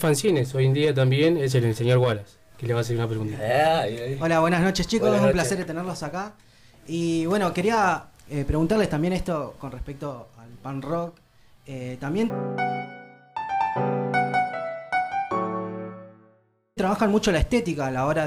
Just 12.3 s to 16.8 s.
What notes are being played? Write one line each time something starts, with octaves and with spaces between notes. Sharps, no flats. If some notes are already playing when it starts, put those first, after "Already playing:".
Already playing: C#3 G3 B3
F#5
A5
G5
A5
C#3 G3 B3
F#5
F#5
E5
F#5
G5
A2 F#3 A3 C#6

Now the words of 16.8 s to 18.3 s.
trabajan mucho la estética a la hora